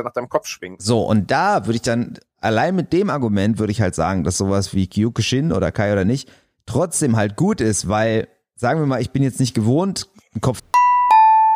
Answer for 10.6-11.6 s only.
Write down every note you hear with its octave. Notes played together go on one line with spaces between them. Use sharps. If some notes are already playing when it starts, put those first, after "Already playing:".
B5
A5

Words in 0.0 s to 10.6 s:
nach deinem Kopf schwingt. So, und da würde ich dann, allein mit dem Argument würde ich halt sagen, dass sowas wie Kyokushin oder Kai oder nicht, trotzdem halt gut ist, weil, sagen wir mal, ich bin jetzt nicht gewohnt, den Kopf